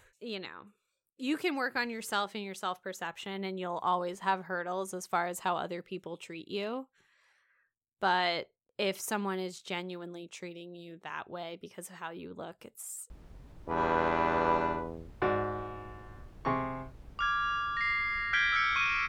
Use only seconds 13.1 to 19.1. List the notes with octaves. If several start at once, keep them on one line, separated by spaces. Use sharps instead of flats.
E2 G3 D4 B4
G#2 F#4 D5
C3 G#4 C#6
D6 F6 G#6
A#6 C7
F6 G6 G#6 B6 D7 G7
E6 F6 G6 C#7
C#6 F6 D#7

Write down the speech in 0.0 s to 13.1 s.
you know you can work on yourself and your self perception, and you'll always have hurdles as far as how other people treat you. But if someone is genuinely treating you that way because of how you look, it's